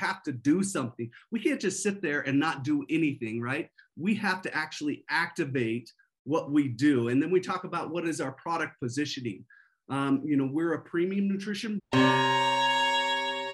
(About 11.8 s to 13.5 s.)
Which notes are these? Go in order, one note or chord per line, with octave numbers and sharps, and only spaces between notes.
C3 C#5 A#5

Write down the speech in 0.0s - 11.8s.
have to do something. We can't just sit there and not do anything, right? We have to actually activate what we do, and then we talk about what is our product positioning. Um, you know, we're a premium nutrition